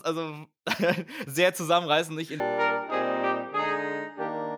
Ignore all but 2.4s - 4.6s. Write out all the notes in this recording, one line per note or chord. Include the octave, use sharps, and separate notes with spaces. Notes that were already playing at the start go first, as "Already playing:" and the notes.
Already playing: A#2 G3 D4
A#4
A#2 G3 C4 D#4 G#4
G4
D3 G#3 D#4 G#4
D#3 A#3 D4 G4